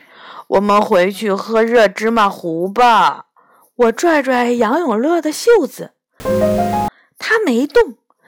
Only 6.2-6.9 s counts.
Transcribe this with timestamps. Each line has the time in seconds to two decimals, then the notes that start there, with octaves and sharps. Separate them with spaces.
6.25 G#2 F#3 C5
6.41 D#5
6.58 F5
6.73 G#5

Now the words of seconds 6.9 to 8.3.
他没动，